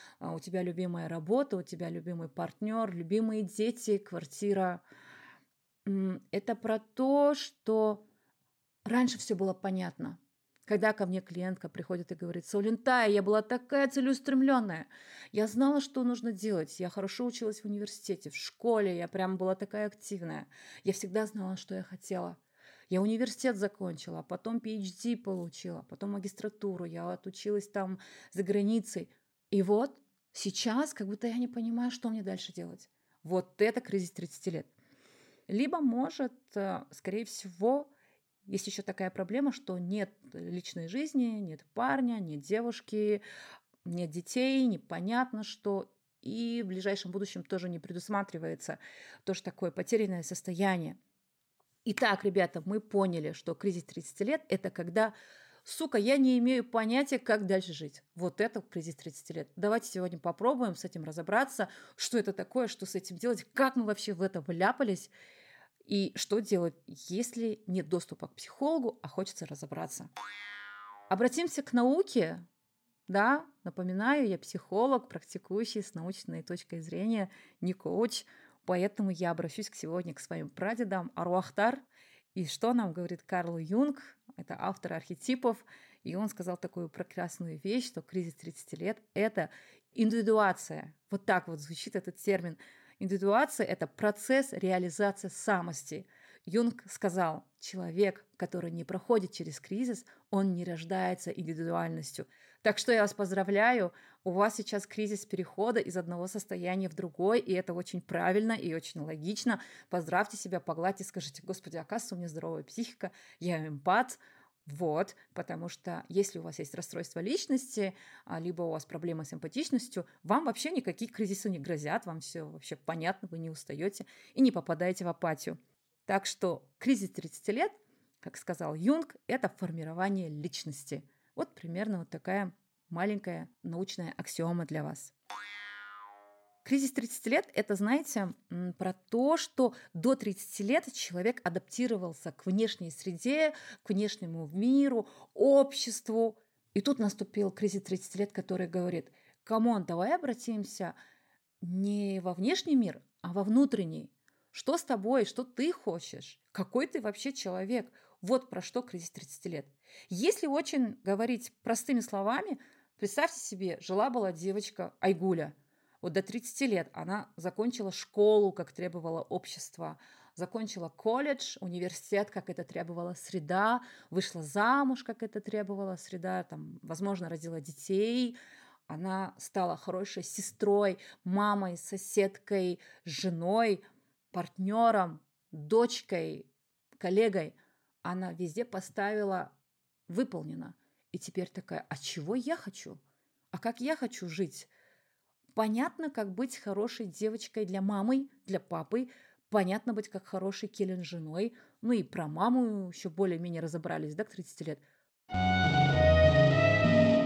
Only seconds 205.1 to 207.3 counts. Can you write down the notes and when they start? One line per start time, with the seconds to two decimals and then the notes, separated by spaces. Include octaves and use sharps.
205.33 F#2 F#5
205.63 C#3 E3
205.93 E2 D#5
206.23 C#3 E3
206.53 G#2 E5
206.84 E3 A#3 C#4 D#5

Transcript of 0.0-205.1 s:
а, у тебя любимая работа, у тебя любимый партнер, любимые дети, квартира. Это про то, что раньше все было понятно. Когда ко мне клиентка приходит и говорит, Саулентая, я была такая целеустремленная, я знала, что нужно делать, я хорошо училась в университете, в школе, я прям была такая активная, я всегда знала, что я хотела. Я университет закончила, а потом PhD получила, потом магистратуру, я отучилась там за границей. И вот сейчас как будто я не понимаю, что мне дальше делать. Вот это кризис 30 лет. Либо может, э, скорее всего, есть еще такая проблема, что нет личной жизни, нет парня, нет девушки, нет детей, непонятно что, и в ближайшем будущем тоже не предусматривается тоже такое потерянное состояние. Итак, ребята, мы поняли, что кризис 30 лет– это когда сука, я не имею понятия, как дальше жить. Вот это кризис 30 лет. Давайте сегодня попробуем с этим разобраться, что это такое, что с этим делать, как мы вообще в это вляпались, и что делать, если нет доступа к психологу, а хочется разобраться. Обратимся к науке. Да, напоминаю, я психолог, практикующий с научной точкой зрения, не коуч, поэтому я обращусь к сегодня к своим прадедам Аруахтар. И что нам говорит Карл Юнг, это автор архетипов, и он сказал такую прекрасную вещь, что кризис 30 лет– это индивидуация. Вот так вот звучит этот термин– Индивидуация– это процесс реализации самости. Юнг сказал, человек, который не проходит через кризис, он не рождается индивидуальностью. Так что я вас поздравляю, у вас сейчас кризис перехода из одного состояния в другое, и это очень правильно и очень логично. Поздравьте себя, погладьте, скажите, господи, оказывается, у меня здоровая психика, я эмпат, вот, потому что если у вас есть расстройство личности, а, либо у вас проблемы с эмпатичностью, вам вообще никакие кризисы не грозят, вам все вообще понятно, вы не устаете и не попадаете в апатию. Так что кризис 30 лет, как сказал Юнг, это формирование личности. Вот примерно вот такая маленькая научная аксиома для вас. Кризис 30 лет– это, знаете, про то, что до 30 лет человек адаптировался к внешней среде, к внешнему миру, обществу. И тут наступил кризис 30 лет, который говорит, come on, давай обратимся не во внешний мир, а во внутренний. Что с тобой, что ты хочешь? Какой ты вообще человек? Вот про что кризис 30 лет. Если очень говорить простыми словами, представьте себе, жила-была девочка Айгуля– вот до 30 лет она закончила школу, как требовало общество, закончила колледж, университет, как это требовала среда, вышла замуж, как это требовала среда, там, возможно, родила детей, она стала хорошей сестрой, мамой, соседкой, женой, партнером, дочкой, коллегой. Она везде поставила выполнено. И теперь такая, а чего я хочу? А как я хочу жить? Понятно, как быть хорошей девочкой для мамы, для папы. Понятно быть как хорошей келен женой. Ну и про маму еще более-менее разобрались, да, к 30 лет.